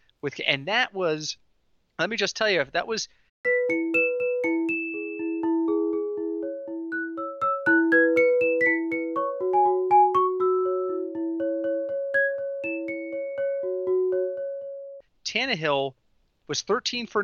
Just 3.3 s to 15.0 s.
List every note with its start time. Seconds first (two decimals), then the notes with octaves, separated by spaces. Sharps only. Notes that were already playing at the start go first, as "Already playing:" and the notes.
3.45 B4 B6
3.69 E4 C#7
3.94 B4 E7
4.20 B4 E7
4.44 E4 C#7
4.69 E4 E7
4.94 G#4
5.19 E4
5.43 E4
5.68 G#4
5.93 G#4
6.17 E4
6.43 C#5
6.68 E4
6.92 E4 F#6
7.17 C#5 E6
7.42 C#5 E6
7.66 E4 F#6
7.92 B4 G#6
8.16 B4 C#7
8.41 E4 E7
8.61 B6
8.66 E4 C#7
8.91 B4 C#7
9.16 C#5 C#6
9.41 F#4
9.53 G#5
9.66 F#4
9.90 F#4 G#5
10.15 F#4 C#6
10.40 F#4 E6
10.65 C#5
10.89 E4
11.15 E4
11.40 C#5
11.64 C#5
11.89 C#5
12.14 C#5 G#6
12.38 C#5
12.64 E4 E7
12.88 C#5 C#7
13.13 C#5
13.38 C#5
13.63 F#4
13.87 F#4
14.12 C#5
14.37 C#5
14.61 C#5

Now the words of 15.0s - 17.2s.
Tannehill was 13 for